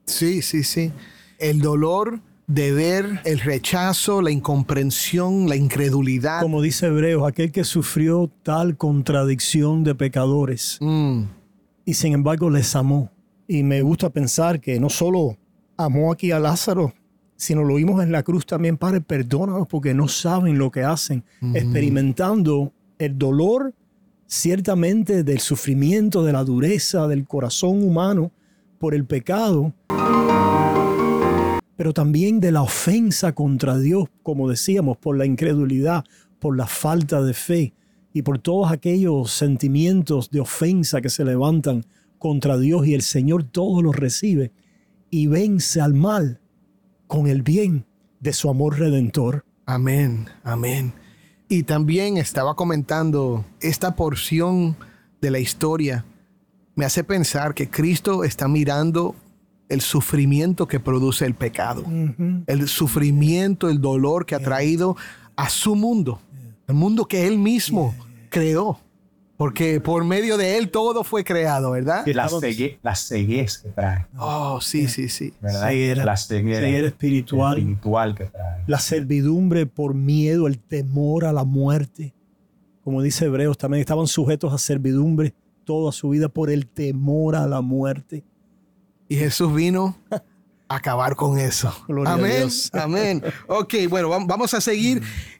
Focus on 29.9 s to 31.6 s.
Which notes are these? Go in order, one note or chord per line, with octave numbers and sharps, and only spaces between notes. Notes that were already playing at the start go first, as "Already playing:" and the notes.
Already playing: G2 D#3 G3 A#3 A#5 C6
D#6
A#3
C6
G2 A#5
D#3
G3 C6
A#3 C#6
F2 C6
A#5